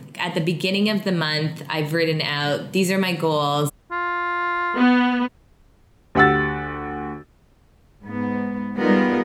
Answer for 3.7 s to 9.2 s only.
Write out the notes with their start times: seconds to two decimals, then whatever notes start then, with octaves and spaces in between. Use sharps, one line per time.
3.91 F4
4.76 B3
6.15 D2 G4 F#5 E6 A6
8.03 G#2 B3
8.77 G3 G#3 B3 D#4 F4 A#4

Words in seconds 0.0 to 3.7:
at the beginning of the month, I've written out these are my goals.